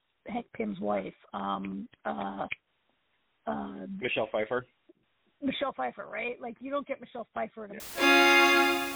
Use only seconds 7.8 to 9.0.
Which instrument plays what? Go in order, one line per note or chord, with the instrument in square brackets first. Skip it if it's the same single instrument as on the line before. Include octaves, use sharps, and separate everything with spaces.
[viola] C#4 F4 [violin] F5 D#6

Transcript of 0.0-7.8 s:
Hank Pym's wife, um uh uh Michelle Pfeiffer. Michelle Pfeiffer, right? Like you don't get Michelle Pfeiffer to Yeah.